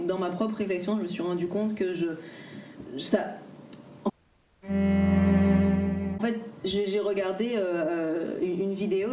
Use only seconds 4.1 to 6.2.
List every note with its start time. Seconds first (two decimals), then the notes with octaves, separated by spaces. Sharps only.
4.67 F2 G3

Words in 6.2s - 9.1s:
fait, j'ai regardé euh, une vidéo